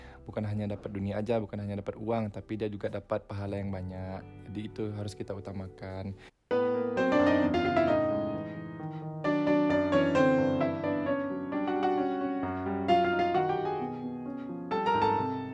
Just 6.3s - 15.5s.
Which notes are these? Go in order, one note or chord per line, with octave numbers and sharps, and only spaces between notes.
A2 B3 B4
A#3
F#3 C4 C5
D4 D5
F#2
D#4 D#5
E2
F4 F5
C#3 F4 F5
E4 E5
A2 D#4 D#5
G#3
E3
E3
D#3
D#3
F#3 D4 D5
F#3 D4 D5
F#2 D4 D5
E3 C#4 C#5
D3 C4 C5
G2
E3 E4 E5
B3 D4 D5
C#4 D4 C#5
F#3
G3 D4 D5
F#4 F#5
G3
F#4 F#5
C#4
C#4
F#2
G3
F#3 F4 F5
F4 F5
D#4
F4 F5
D#3 F#4 F#5
G4 G5
D#3
G#4 G#5
B2
B2
C#4
F3
G3 A4 A5
A#4 A#5
G#2
A4 A5
C3